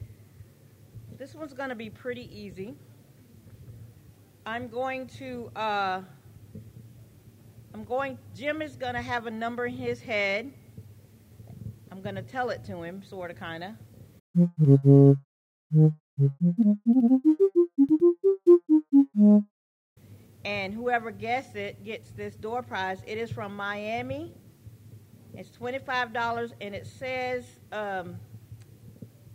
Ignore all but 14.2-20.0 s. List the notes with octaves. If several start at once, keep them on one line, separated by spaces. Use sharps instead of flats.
F3
D#3
C#3
C#3
D#3
C#3
F3
A#3
G#3
A#3
C4
A#3
C4
D#4
G4
F4
C#4
D#4
F4
G4
F4
D#4
C#4
G#3